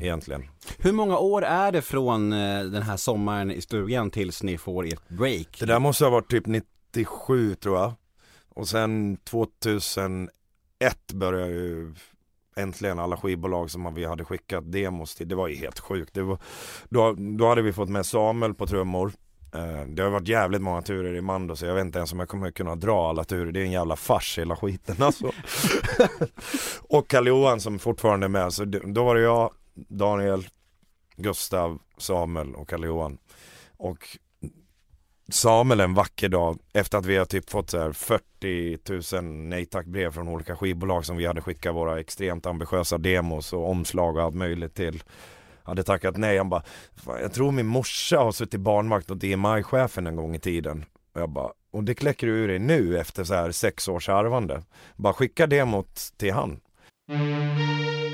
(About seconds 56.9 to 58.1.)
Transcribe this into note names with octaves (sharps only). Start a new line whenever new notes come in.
D3
A#4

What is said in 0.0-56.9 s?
egentligen. Hur många år är det från eh, den här sommaren i stugan tills ni får ert break? Det där måste ha varit typ 97 tror jag. Och sen 2001 började ju äntligen alla skivbolag som vi hade skickat demos till. Det var ju helt sjukt. Det var, då, då hade vi fått med Samuel på trummor. Eh, Det har varit jävligt många turer i Mando så jag vet inte ens om jag kommer kunna dra alla turer. Det är en jävla fars hela skiten alltså. och Kalle Johan som fortfarande är med. Så då var det jag, Daniel, Gustav, Samuel och Kalle Johan. Och Samuel en vacker dag efter att vi har typ fått så här 40 000 nej tack brev från olika skivbolag som vi hade skickat våra extremt ambitiösa demos och omslag och allt möjligt till. Hade tackat nej, han bara, "Fan, jag tror min morsa har suttit barnvakt åt EMI-chefen en gång i tiden. Och jag bara, och det kläcker du ur dig nu efter så här sex års harvande. Bara skicka demot till han.